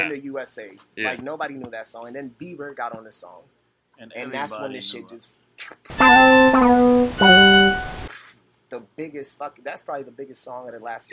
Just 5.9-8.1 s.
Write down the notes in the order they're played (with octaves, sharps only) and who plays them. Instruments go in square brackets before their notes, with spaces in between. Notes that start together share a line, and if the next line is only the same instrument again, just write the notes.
[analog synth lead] C4 [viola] A5
[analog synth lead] B3
C4
C4
B3
[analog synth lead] G3 [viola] F#5
[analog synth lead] F#3
G3